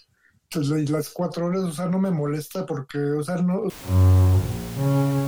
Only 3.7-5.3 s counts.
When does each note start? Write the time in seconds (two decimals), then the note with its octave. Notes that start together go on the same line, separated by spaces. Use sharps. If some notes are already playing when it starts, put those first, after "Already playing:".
3.85 F#2
4.40 A#1
4.78 C#3